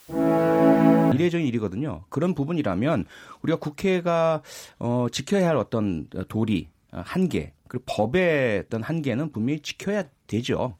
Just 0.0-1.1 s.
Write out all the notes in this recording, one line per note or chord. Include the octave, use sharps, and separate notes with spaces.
E3 A3 C#4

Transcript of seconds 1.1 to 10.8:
이례적인 일이거든요. 그런 부분이라면 우리가 국회가 어, 지켜야 할 어떤 도리, 어, 한계, 그리고 법의 어떤 한계는 분명히 지켜야 되죠.